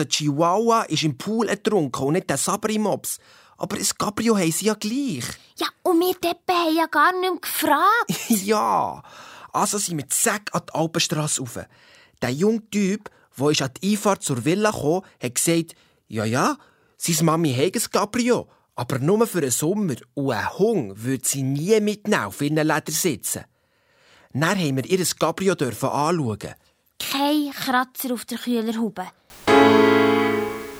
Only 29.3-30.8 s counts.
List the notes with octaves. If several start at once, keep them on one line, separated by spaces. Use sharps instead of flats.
A2 A3 C#4 E4 F4 G#4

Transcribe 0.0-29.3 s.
ein Chihuahua ist im Pool ertrunken und nicht der Sabri-Mops. Aber ein Cabrio haben sie ja gleich. Ja, und wir Deppen haben ja gar nicht mehr gefragt. ja. Also sind wir zack an die Alpenstrasse rauf. Der junge Typ, der ist an die Einfahrt zur Villa kam, hat gesagt, ja, ja, seine Mami hat ein Cabrio, aber nur für den Sommer. Und ein Hund würde sie nie mitnehmen auf ihren Ledersitzen. Dann haben wir ihr Cabrio dürfen anschauen. Kein Kratzer auf der Kühlerhaube.